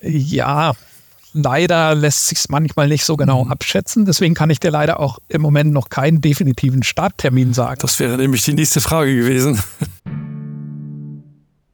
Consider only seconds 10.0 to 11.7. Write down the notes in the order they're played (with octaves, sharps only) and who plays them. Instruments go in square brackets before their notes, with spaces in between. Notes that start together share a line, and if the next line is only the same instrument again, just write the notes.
[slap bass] D3 F3 F#3 A3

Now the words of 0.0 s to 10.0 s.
Ja, leider lässt sich es manchmal nicht so genau mhm. abschätzen. Deswegen kann ich dir leider auch im Moment noch keinen definitiven Starttermin sagen. Das wäre nämlich die nächste Frage gewesen.